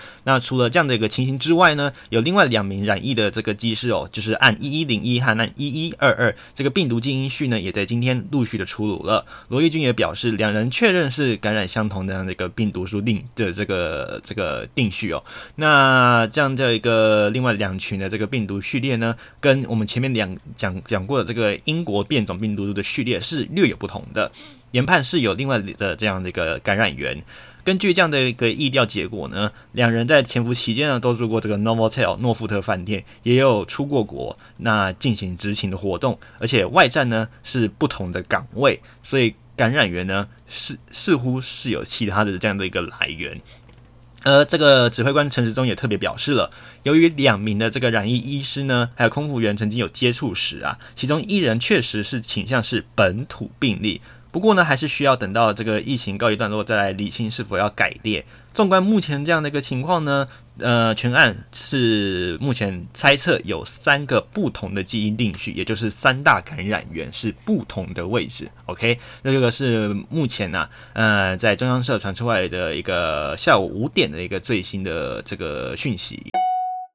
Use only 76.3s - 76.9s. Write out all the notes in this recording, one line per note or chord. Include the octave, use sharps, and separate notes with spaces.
F#5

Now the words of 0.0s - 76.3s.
那除了这样的一个情形之外呢，有另外两名染疫的这个机师哦，就是按一一零一和按一一二二，这个病毒基因序呢，也在今天陆续的出炉了。罗毅军也表示，两人确认是感染相同的那个病毒株定的这个这个定序哦。那这样的一个另外两群的这个病毒序列呢，跟我们前面两讲讲过的这个英国变种病毒的序列是略有不同的，研判是有另外的这样的一个感染源。根据这样的一个意调结果呢，两人在潜伏期间呢都住过这个 Novotel 诺富特饭店，也有出过国，那进行执勤的活动，而且外站呢是不同的岗位，所以感染源呢是似乎是有其他的这样的一个来源。而这个指挥官陈时中也特别表示了，由于两名的这个染疫医师呢，还有空服员曾经有接触史啊，其中一人确实是倾向是本土病例。不过呢，还是需要等到这个疫情告一段落再来理清是否要改列。纵观目前这样的一个情况呢，呃，全案是目前猜测有三个不同的基因定序，也就是三大感染源是不同的位置。OK，那这个是目前呢、呃，在中央社传出来的一个下午五点的一个最新的这个讯息，